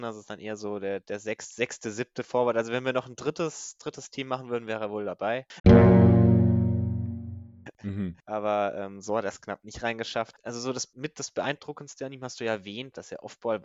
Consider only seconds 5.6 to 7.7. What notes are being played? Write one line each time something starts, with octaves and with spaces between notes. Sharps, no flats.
F#2 A#2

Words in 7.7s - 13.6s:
Mhm. Aber ähm, so hat er es knapp nicht reingeschafft. Also so das mit das Beeindruckendste an ihm hast du ja erwähnt, dass er Offball